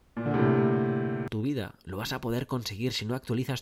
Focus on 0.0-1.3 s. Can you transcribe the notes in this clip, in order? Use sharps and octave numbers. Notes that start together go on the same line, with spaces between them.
A#2
D3
A2 C3